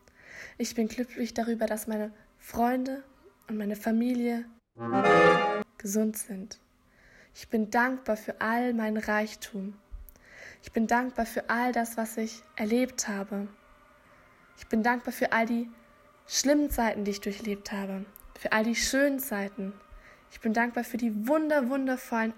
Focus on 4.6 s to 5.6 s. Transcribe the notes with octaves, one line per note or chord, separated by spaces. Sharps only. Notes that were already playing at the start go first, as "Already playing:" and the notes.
A#2
G3 C4
E3 F3 G#4 D5 F5 D#6
G#4 D6 F6
G#3